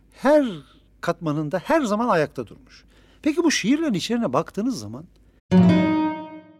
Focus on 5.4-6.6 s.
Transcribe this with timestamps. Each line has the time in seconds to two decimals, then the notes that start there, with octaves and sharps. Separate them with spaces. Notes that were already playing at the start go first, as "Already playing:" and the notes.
5.51 F#3
5.57 A#2
5.63 E4
5.69 D#4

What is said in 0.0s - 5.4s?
her katmanında her zaman ayakta durmuş. Peki bu şiirlerin içine baktığınız zaman